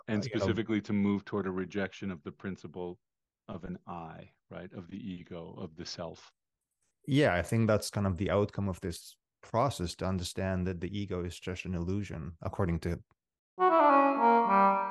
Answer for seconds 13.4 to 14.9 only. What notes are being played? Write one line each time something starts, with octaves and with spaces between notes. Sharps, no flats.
F#4
E4
D4
C#4
A#3
G3